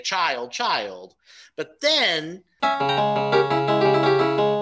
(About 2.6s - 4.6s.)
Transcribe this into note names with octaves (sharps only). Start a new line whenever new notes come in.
C#4 E5 G#5
C#3
G5 A#5
G#3
C#3
C#4 G4 A#4
C#3 E4
G#3 E4
C#3 G4
E4
C#4 G4
C#3 E4
G#3